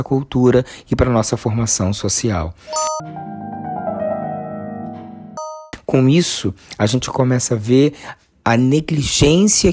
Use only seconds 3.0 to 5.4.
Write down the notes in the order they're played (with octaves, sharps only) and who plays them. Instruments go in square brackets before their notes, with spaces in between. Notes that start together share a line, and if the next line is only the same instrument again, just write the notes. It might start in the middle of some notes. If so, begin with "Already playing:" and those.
Already playing: [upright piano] D#3 F5
F#3
G5
G#2
A#3 G5
G5
D#3
F#5
F#3 F5
G#2 E5
D5
D#5
A#3
E5
D#3 F#5
F#3
G#2
A#3
E3
G#3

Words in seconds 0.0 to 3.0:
cultura e para a nossa formação social.